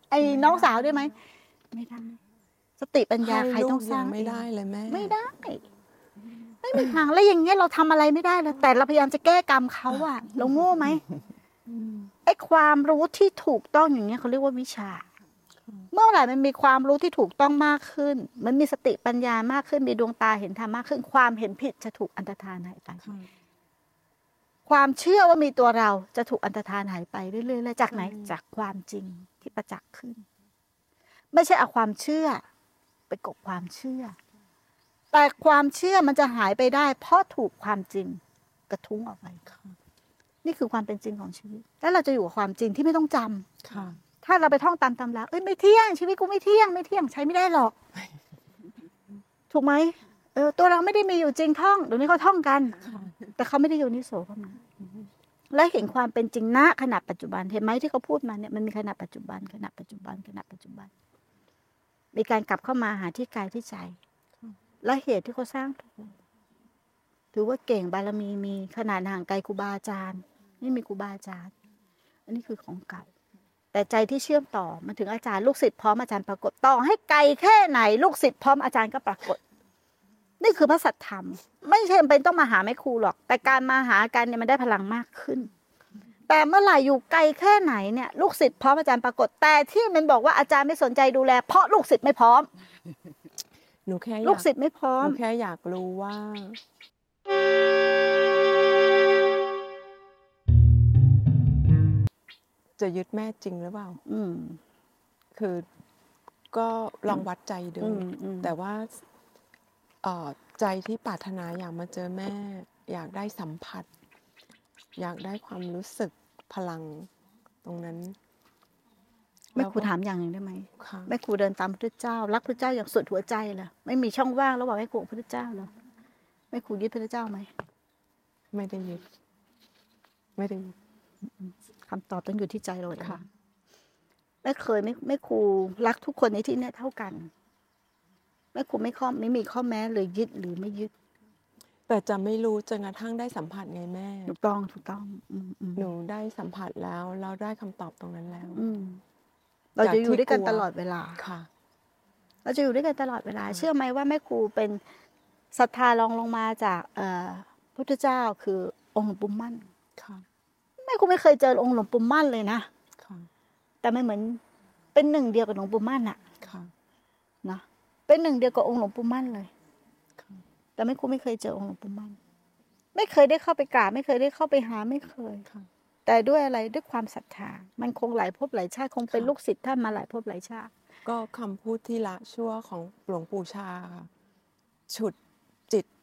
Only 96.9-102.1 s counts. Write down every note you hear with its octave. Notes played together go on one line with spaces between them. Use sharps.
G4 C#5
D#2 A#2
G#2 C3
B2 D3 B3
C#2
G#2 B2 D#3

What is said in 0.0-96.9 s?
ไอ้น้องสาวได้ไหมไม่ได้สติปัญญาใครต้องสร้างให้ลูกยัไม่เองได้เลยแม่ไม่ได้ไม่มีทางแล้วอย่างเงี้ยเราทำอะไรไม่ได้เลยแต่เราพยายามจะแก้กรรมเขาอะเราโง่ไหมไอ้ความรู้ที่ถูกต้องอย่างเงี้ยเขาเรียกว่าวิชาเมื่อไหร่มันมีความรู้ที่ถูกต้องมากขึ้นมันมีสติปัญญามากขึ้นมีดวงตาเห็นธรรมมากขึ้น ความเห็นผิดจะถูกอันตรธานหายไปค่ะความเชื่อว่ามีตัวเราจะถูกอันตรธานหายไปเรื่อยๆแล้วจากไหนจากความจริงที่ประจักษ์ขึ้นไม่ใช่เอาความเชื่อไปกบความเชื่อแต่ความเชื่อมันจะหายไปได้ เพราะถูกความจริงกระทุ้งออกไปค่ะนี่คือความเป็นจริงของชีวิต แล้วเราจะอยู่กับความจริงที่ไม่ต้องจำค่ะถ้าเราไปท่องตามตำราเอ้ยไม่เที่ยงชีวิตกูไม่เที่ยงไม่เที่ยงใช้ไม่ได้หรอกถูกไหมเออตัวเราไม่ได้มีอยู่จริงท่องเดี๋ยวนี้เขาท่องกันแต่เขาไม่ได้โยนิโสเข้ามาและเห็นความเป็นจริงณขณะปัจจุบันเห็นไหมที่เขาพูดมาเนี่ยมันมีขณะปัจจุบันขณะปัจจุบันขณะปัจจุบันมีการกลับเข้ามาหาที่กายที่ใจและเหตุที่เขาสร้างถูกถือว่าเก่งบารมีมีขนาดห่างไกลครูบาอาจารย์นี่มีครูบาอาจารย์อันนี้คือของเก่าแต่ใจที่เชื่อมต่อมาถึงอาจารย์ลูกศิษย์พร้อมอาจารย์ปรากฏต่อให้ไกลแค่ไหน ลูกศิษย์พร้อมอาจารย์ก็ปรากฏนี่คือพระสัทธรรมไม่ใช่จำเป็นต้องมาหาแม่ครูหรอก แต่การมาหากันเนี่ยมันได้พลังมากขึ้นแต่เมื่อไหร่อยู่ไกลแค่ไหนเนี่ย ลูกศิษย์พร้อมอาจารย์ปรากฏแต่ที่มันบอกว่าอาจารย์ไม่สนใจดูแล เพราะลูกศิษย์ไม่พร้อมหนูแค่อยาลูกศิษย์ไม่พร้อหมนูแค่อยากรู้ว่า